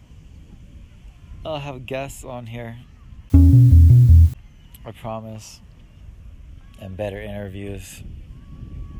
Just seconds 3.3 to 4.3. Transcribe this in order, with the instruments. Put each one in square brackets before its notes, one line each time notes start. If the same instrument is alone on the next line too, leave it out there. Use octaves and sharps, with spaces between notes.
[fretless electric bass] E2 C#4
B2
E2
B2
E2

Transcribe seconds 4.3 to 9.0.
I promise. And better interviews.